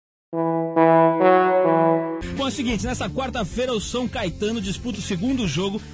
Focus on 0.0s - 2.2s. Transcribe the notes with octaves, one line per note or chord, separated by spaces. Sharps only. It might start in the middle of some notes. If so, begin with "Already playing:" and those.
E3
E3
F#3
E3